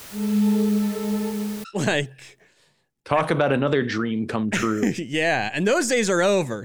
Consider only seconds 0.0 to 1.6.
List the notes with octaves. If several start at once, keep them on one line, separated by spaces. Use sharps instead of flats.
G#3 A4